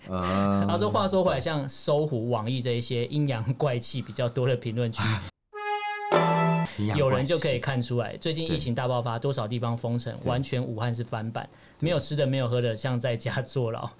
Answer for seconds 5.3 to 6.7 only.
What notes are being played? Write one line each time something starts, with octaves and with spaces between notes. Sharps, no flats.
G#4
E3 G3 B4 D5 E5 A5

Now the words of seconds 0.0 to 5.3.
他 说话说回来，像搜狐、网易这一些阴阳怪气比较多的评论区，